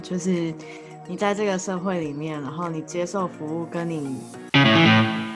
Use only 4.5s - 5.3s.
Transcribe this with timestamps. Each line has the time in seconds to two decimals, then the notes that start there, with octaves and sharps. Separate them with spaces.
4.55 C#3
4.65 A2
4.75 E3
4.85 A2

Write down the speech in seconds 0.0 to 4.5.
就是你在这个社会里面，然后你接受服务，跟你